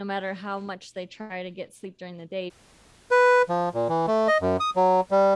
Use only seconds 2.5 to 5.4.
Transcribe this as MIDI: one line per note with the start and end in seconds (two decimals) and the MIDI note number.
3.11 3.42 71
3.49 3.69 53
3.74 3.88 46
3.89 4.06 52
4.07 4.28 57
4.28 4.38 75
4.42 4.57 42
4.60 4.70 87
4.76 5.01 54
5.11 5.34 55